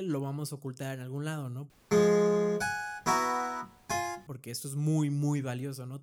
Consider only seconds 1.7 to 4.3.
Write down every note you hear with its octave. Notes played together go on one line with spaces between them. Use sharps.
F3 G#3
F#5 G#5
B3 E4 F#4 A#5
F4 G#5